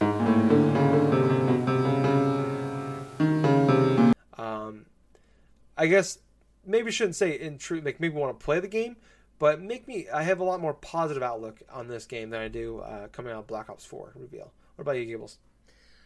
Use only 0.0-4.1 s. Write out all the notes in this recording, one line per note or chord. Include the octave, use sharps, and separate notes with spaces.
G#2
A#2
A2
D3
C#3
D3
C3
C3
B2
C3
C#3
C#3
D#3
C#3
C3
A#2